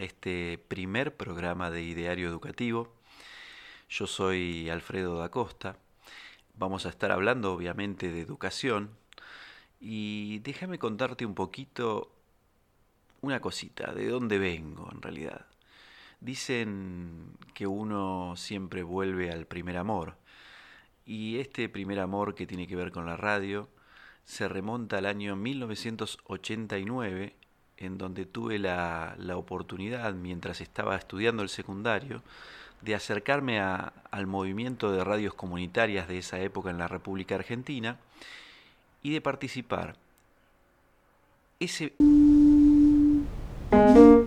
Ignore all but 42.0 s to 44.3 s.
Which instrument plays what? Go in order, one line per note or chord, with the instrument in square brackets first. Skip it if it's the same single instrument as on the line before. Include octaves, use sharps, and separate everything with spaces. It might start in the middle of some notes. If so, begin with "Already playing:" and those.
Already playing: [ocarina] D4
[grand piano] G#3 [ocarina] B3
[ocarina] B3
[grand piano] A#3 [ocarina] D4